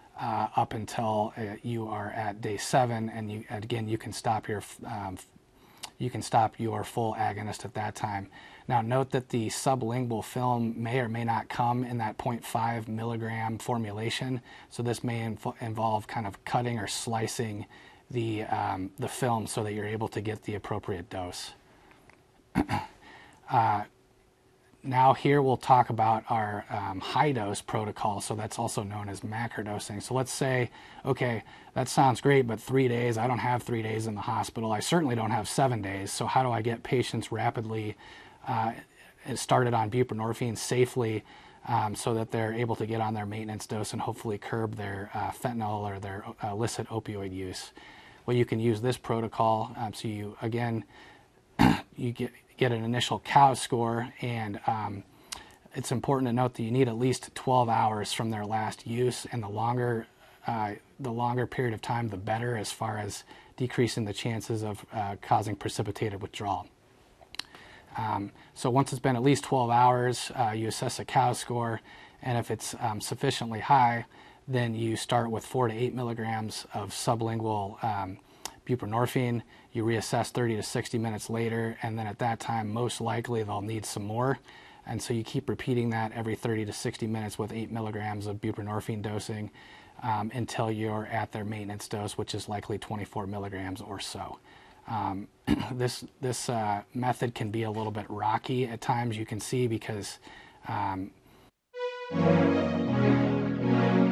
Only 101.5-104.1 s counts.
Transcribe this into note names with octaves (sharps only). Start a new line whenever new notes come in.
B4
F#2 E3 A#3 C#4 C#5
D#5
E2 B2 G#3 C#4
B2 F#3 A#3 C#4